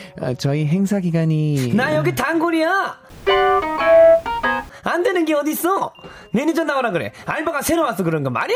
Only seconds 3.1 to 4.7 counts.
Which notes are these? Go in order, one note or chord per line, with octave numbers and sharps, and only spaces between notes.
G4 D5 F#5 C6
D#4
D#4 E4 G#5 C#6
A#4
B3 C5 G#5 A#5